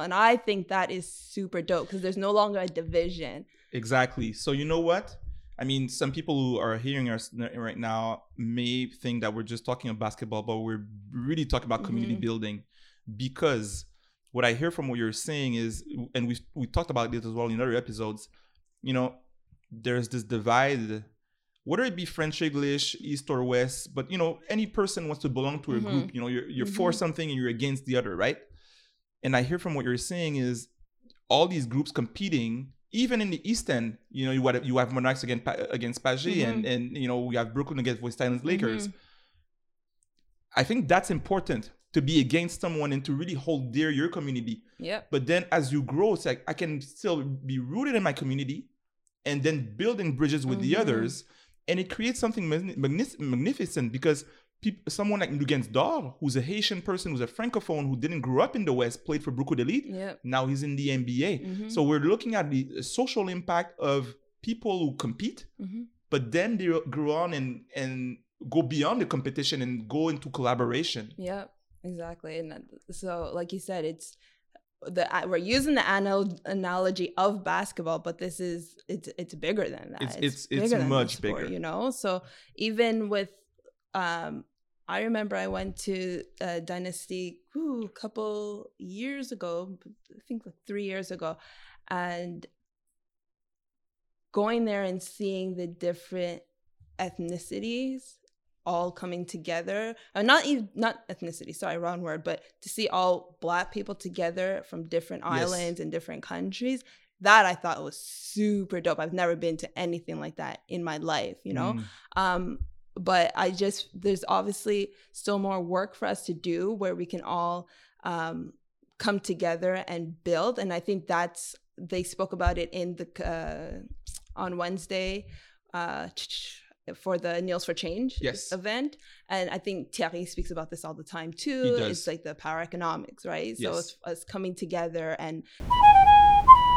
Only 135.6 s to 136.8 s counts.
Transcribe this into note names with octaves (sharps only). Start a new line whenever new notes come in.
B5
G#5
G5
G#5
C6
B5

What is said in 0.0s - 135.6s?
And I think that is super dope because there's no longer a division. Exactly. So you know what? I mean, some people who are hearing us right now may think that we're just talking about basketball, but we're really talking about community mm-hmm. building because what I hear from what you're saying is, and we we talked about this as well in other episodes. You know, there's this divide, whether it be French English, East or West, but you know, any person wants to belong to a mm-hmm. group. You know, you're you're mm-hmm. for something and you're against the other, right? And I hear from what you're saying is all these groups competing even in the East End, you know, you have, you have Monarchs against against Pagé, mm-hmm. and and you know we have Brooklyn against West Island Lakers. Mm-hmm. I think that's important to be against someone and to really hold dear your community. Yeah. But then as you grow, it's like I can still be rooted in my community, and then building bridges with mm-hmm. the others, and it creates something magnificent because people, someone like Luguentz Dort, who's a Haitian person, who's a francophone, who didn't grow up in the West, played for Brookwood Elite. Yep. Now he's in the NBA. Mm-hmm. So we're looking at the social impact of people who compete, mm-hmm. but then they grow on and and go beyond the competition and go into collaboration. Yeah, exactly. And so, like you said, it's the we're using the anal- analogy of basketball, but this is it's it's bigger than that. It's- it's- it's bigger much sport, bigger. you know. So even with, um, I remember I went to uh, Dynasty ooh, a couple years ago, I think like three years ago, and going there and seeing the different ethnicities all coming together uh, not even not ethnicity sorry wrong word but to see all black people together from different Yes. islands and different countries that i thought was super dope i've never been to anything like that in my life you know Mm. um but i just there's obviously still more work for us to do where we can all um come together and build and i think that's they spoke about it in the uh, on wednesday uh for the Kneels for Change Yes. event. And I think Thierry speaks about this all the time too. It's like the power economics, right? So it's us coming together and,